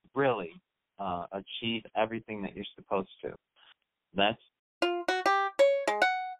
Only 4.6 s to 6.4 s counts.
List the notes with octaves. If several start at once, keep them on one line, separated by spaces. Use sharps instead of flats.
F4
F#4
G4
C#5
G#3
F#5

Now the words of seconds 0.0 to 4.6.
really uh, achieve everything that you're supposed to. That's